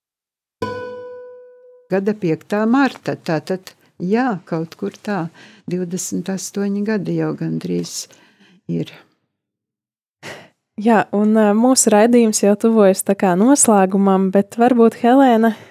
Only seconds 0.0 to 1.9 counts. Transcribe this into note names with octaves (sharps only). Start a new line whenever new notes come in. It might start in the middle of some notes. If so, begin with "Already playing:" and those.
B4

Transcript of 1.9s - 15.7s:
gada 5. marta. Tātad, jā, kaut kur tā, 28 gadi jau gandrīz ir. Jā, un mūsu raidījums jau tuvojas tā kā noslēgumam, bet varbūt Helēna,